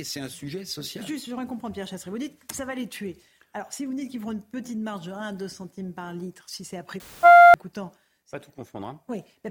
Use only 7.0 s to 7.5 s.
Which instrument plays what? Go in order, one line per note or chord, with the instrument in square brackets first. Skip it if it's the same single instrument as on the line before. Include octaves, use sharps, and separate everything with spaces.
[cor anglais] F5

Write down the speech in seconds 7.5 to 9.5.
coûtant. Pas tout confondre. Hein. Oui, mais